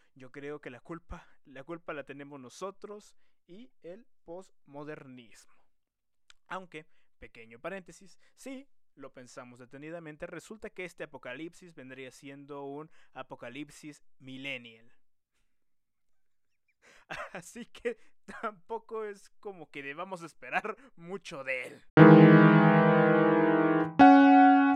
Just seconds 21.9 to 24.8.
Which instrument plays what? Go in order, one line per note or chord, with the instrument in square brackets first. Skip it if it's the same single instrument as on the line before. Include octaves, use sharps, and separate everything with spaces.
[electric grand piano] D#3 E3 G#3
C#4 F#5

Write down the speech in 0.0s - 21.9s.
Yo creo que la culpa, la culpa la tenemos nosotros y el postmodernismo. Aunque, pequeño paréntesis, si lo pensamos detenidamente, resulta que este apocalipsis vendría siendo un apocalipsis millennial. Así que tampoco es como que debamos esperar mucho de él.